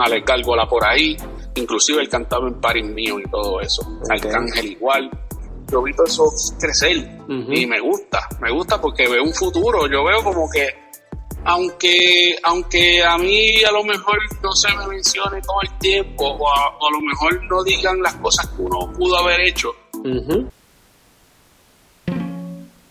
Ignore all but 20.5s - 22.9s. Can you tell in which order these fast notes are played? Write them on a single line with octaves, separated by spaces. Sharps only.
F3 C4 A#3 C#4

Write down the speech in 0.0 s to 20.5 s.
Alex Gárgola por ahí, inclusive él cantaba en Paris Mío y todo eso. Arcángel igual. Yo vi todo eso crecer y me gusta, me gusta porque veo un futuro, yo veo como que aunque, aunque a mí a lo mejor no se me mencione todo el tiempo o a, lo mejor no digan las cosas que uno pudo haber hecho,